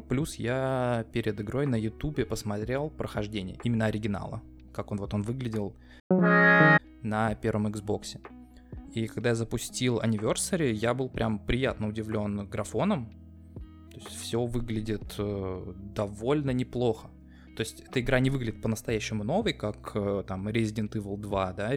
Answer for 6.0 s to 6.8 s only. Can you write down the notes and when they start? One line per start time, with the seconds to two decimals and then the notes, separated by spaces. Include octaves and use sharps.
6.11 F#3
6.18 F3 G#3 C#4 G#4 D#5
6.60 D#3